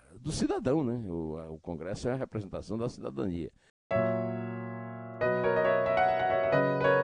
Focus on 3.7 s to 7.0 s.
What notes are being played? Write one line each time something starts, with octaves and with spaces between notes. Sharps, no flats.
A#2 F#3 C#5 E5
B2 F#3 B4 D#5
A#4 C#5
D#5
C#5 E5
E5
F#5
E5
F#5
C#5 E5
E5
C#3 F#3 B4 D#5
B4
A#4 C#5